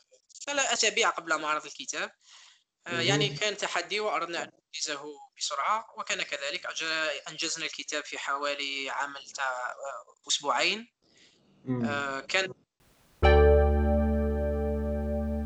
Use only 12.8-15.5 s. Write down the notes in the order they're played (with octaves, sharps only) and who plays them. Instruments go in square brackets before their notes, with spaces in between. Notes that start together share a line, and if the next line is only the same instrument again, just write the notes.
[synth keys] D2 A4 D5 G5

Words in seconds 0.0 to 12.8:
ثلاث أسابيع قبل معرض الكتاب. آه، يعني كان تحدي وأردنا أن ننجزه بسرعة وكان كذلك أنجزنا الكتاب في حوالي عمل تاع أسبوعين. كان